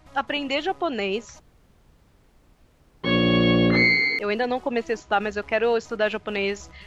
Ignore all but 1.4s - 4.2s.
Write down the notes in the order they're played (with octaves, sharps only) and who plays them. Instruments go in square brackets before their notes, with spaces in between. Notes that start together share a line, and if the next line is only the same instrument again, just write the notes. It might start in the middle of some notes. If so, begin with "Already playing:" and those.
[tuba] A#1 [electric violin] C#5 C#6
[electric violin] C7 C#7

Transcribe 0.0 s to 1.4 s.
aprender japonês.